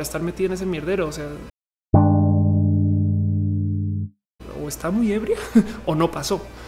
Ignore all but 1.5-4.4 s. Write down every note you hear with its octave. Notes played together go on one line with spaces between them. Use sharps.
G2 D#3 G#3 D4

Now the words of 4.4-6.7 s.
o está muy ebria o no pasó